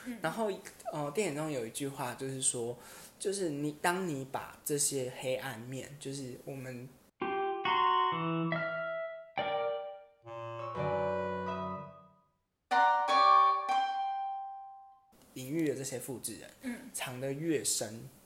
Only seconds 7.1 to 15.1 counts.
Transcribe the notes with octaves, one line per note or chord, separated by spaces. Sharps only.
F4 G4
F#4 A#5 C6
E3
E5 F6
A#4 D5 G5
A#2
C#5 E6
F#2 D3 B4 D5
E5 B5 D#6
D5 F#5 A#5 C6
G4 C#5 D5 C#6
G5 C6